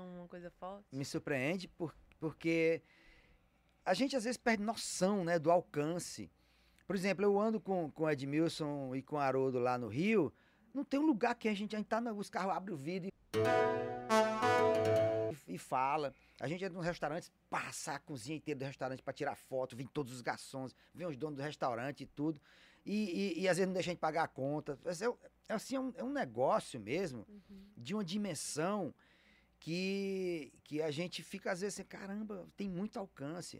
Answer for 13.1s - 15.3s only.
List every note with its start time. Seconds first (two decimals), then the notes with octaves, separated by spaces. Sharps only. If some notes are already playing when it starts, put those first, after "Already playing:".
13.34 A2
13.45 B2 B3
14.09 A3
14.42 A2 B3
14.58 A2
14.75 A2
14.85 A2
14.96 A2